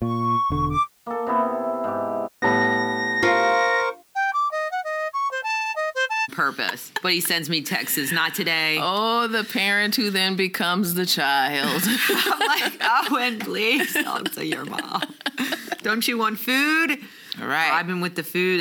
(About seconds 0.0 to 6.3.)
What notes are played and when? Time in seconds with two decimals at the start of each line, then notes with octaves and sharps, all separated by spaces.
0.02 A#2 C#6
0.50 E1 D3
0.70 D6
1.06 A#3 A4
1.27 C3 B3 E4
1.84 G#2 G4
2.42 A2 G3 B3 A#6
3.23 F4 A#4 C5 C#6
4.15 G5
4.33 D6
4.51 D#5
4.71 F#5
4.84 D#5
5.13 C#6
5.31 C5
5.43 A5
5.75 D#5
5.95 C5
6.09 A5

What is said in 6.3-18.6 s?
purpose. But he sends me texts, not today. oh, the parent who then becomes the child. I'm like, oh, Owen, please talk to your mom. Don't you want food? All right. I've been with the food.